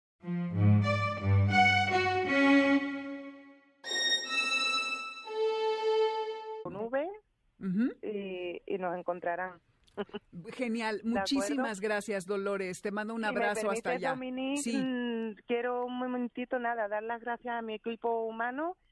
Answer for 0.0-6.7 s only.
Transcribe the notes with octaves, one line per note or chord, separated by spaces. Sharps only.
F3
G#2
D5
G2
F#5
F#4
C#4
A#6
E6
A4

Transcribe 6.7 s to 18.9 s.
con V y, y nos encontrarán. Genial, muchísimas gracias, Dolores. Te mando un Si me abrazo hasta allá. Dominique, Sí, mm, quiero un momentito, nada, dar las gracias a mi equipo humano,